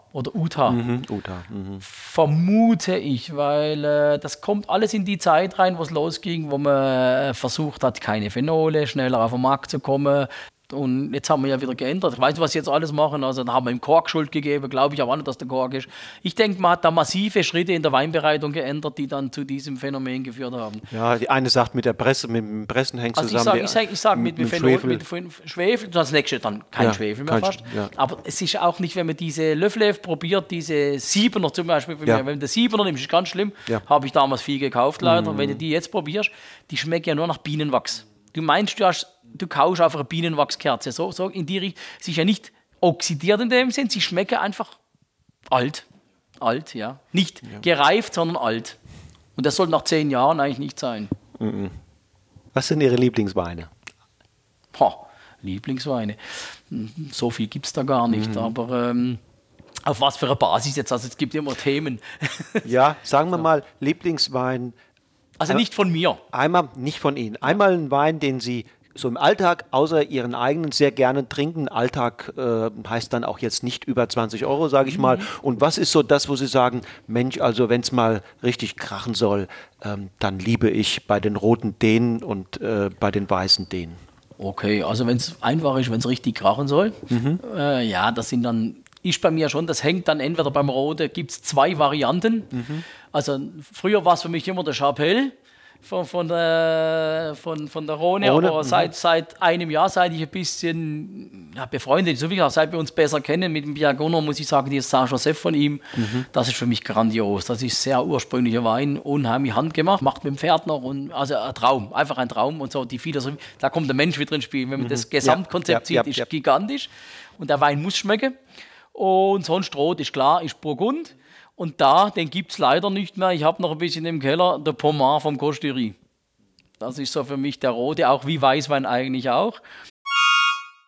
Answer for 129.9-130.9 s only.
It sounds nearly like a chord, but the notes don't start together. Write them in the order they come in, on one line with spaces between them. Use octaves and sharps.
C#6 F6 D#6